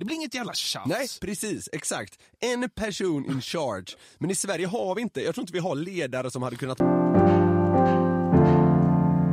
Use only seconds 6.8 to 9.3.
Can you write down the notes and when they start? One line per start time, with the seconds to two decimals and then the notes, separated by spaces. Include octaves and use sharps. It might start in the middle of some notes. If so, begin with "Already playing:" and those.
Already playing: C3 F3 D4 G4
7.14 G2 F3 D4 G4
7.73 F3 C4 G4
8.32 F2 D3 A3 F4